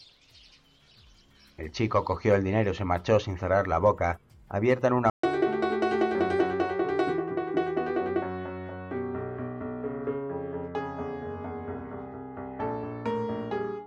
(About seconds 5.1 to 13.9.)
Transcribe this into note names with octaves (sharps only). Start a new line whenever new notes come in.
D3 F#4
G4
A3 F#4
G4
F#4
A3 G4
F#4
A3 G4
F#4
F#2 G4
F#4
G4
F#2 F#4
G4
F#3 F#4
G4
F#4
D3 G4
F#4
E3 G4
F#4
E3 G4
F#4
G4
E3 F#4
G4
B3 F#4
G4
F#2 F#4
G4
F#4
F#2
F#2
F#2
B2 G4
B1
B1
B1
C#3
C#3
F2
F2
C#3 G#4
E2
F#1
E2
C2
C2
C2
C2
A#1 A4
A#1
A2 A#4
A#1
G3 G#4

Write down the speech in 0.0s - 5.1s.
El chico cogió el dinero y se marchó sin cerrar la boca, abierta en una